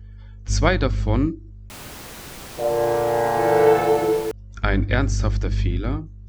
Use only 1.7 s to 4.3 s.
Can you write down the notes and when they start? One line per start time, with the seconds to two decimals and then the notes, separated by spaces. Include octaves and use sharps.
2.59 A#2 D3
3.36 E3 A4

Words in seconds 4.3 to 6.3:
ein ernsthafter Fehler,